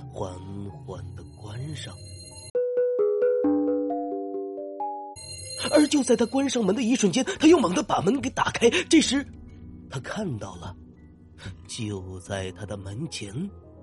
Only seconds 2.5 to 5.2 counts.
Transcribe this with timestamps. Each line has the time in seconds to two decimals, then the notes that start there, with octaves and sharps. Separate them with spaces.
2.55 B4
2.77 B4
2.99 G#4
3.22 B4
3.44 D4
3.68 B4
3.90 F5
4.11 G4
4.34 G4
4.57 D5
4.80 G#5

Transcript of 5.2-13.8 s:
而就在他关上门的一瞬间，他又猛地把门给打开。这时，他看到了，就在他的门前，